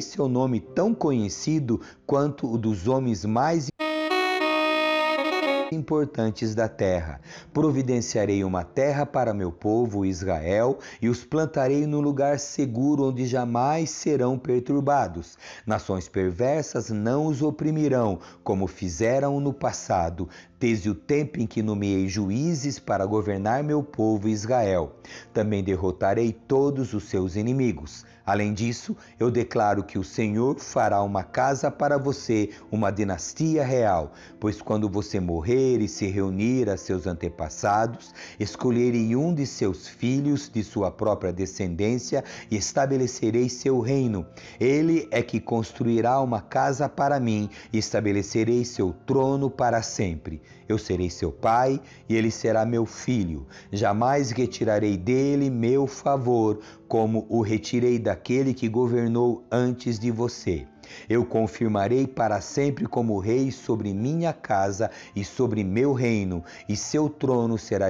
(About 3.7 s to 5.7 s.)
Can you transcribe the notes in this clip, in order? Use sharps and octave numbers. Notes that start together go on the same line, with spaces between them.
D#4
F#4
D#4
C#4
D#4
F#4
D#4
C#4